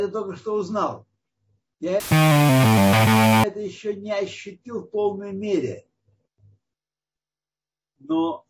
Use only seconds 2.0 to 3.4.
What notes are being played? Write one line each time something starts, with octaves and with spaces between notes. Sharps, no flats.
D#3
D3
C3
A2
G2
A2
A2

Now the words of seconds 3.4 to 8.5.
это еще не ощутил в полной мере. Но